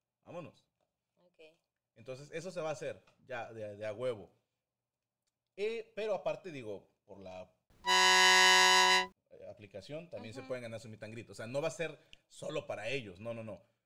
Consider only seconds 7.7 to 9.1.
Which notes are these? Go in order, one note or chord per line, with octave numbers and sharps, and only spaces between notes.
F#3 B5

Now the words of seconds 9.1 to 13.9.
eh, aplicación también se pueden ganar su greet. O sea, no va a ser solo para ellos. No, no, no.